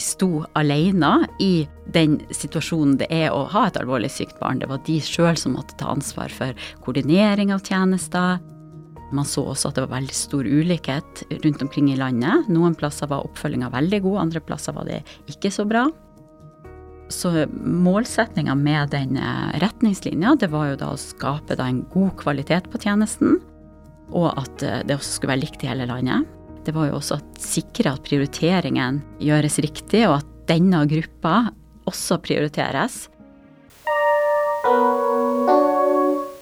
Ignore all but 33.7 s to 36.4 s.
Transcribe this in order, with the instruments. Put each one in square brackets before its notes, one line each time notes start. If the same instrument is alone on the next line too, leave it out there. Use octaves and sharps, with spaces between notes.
[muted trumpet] D5 [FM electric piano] A#5
[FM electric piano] B3 A#4 B4 [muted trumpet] C#5
[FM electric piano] D4 F#4